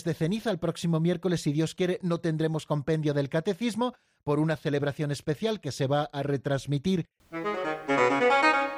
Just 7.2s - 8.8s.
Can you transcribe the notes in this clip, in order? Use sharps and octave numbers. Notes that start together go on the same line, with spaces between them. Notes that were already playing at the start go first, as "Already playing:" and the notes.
E3
G#3
F#3
D#3
C#3
B2
C#3
B3
C#4
D#4
C#4